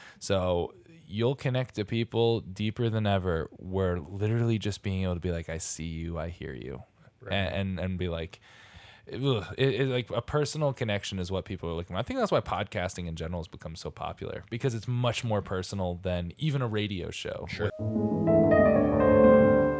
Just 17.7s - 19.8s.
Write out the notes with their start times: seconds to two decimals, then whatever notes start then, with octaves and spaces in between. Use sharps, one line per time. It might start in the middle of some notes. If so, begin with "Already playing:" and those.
Already playing: D#5
17.79 A2
17.95 G#3
18.11 E3
18.27 D2 E5
18.43 D2
18.51 D#5
18.59 G3
18.65 D5
18.75 D3 C#5
18.92 D2
19.00 C5
19.07 D2
19.24 G3 C5
19.40 D3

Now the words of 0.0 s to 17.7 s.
so. You'll connect to people deeper than ever. Where literally just being able to be like, "I see you, I hear you," Right. and, and and be like, it, it, like a personal connection is what people are looking. for. I think that's why podcasting in general has become so popular because it's much more personal than even a radio show Sure.